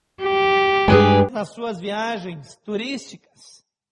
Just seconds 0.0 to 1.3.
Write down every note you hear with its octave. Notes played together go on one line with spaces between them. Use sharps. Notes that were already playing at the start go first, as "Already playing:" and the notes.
G4
G2 G#3 G#4 B4 G#5